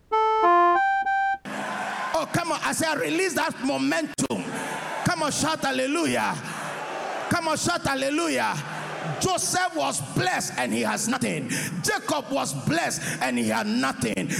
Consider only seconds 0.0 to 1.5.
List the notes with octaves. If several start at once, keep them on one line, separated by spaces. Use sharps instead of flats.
A4
F4
G5
G5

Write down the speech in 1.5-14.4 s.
Oh, come on. I say I release that momentum. Come on, shout hallelujah. Come on, shout hallelujah. Joseph was blessed and he has nothing. Jacob was blessed and he had nothing.